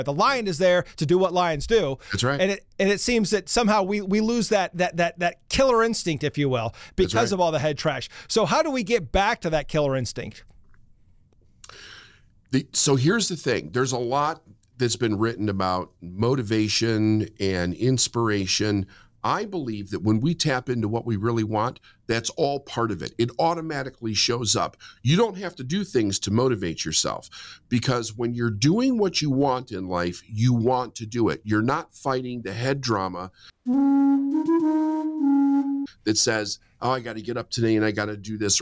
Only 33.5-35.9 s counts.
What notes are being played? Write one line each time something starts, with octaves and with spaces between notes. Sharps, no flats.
B3
C#4
D#4
E4
D#4
C#4